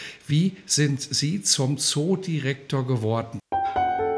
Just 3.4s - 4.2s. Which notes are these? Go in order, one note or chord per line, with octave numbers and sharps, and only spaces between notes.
G5
F#5
A4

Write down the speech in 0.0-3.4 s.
Wie sind Sie zum Zoodirektor geworden?